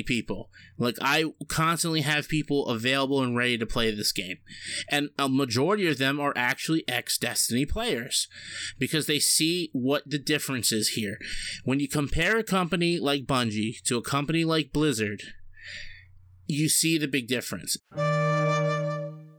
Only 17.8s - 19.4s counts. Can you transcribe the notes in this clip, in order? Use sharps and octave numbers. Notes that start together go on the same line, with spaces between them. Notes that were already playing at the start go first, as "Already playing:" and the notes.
D#3 D5